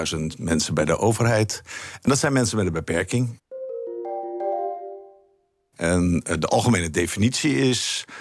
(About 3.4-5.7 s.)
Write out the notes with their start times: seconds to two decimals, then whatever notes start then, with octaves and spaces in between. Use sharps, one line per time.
3.51 C5
3.69 A#4
3.87 F4
4.05 D5 G5
4.23 F4
4.40 G4 D5 G5
4.52 F5
4.59 G4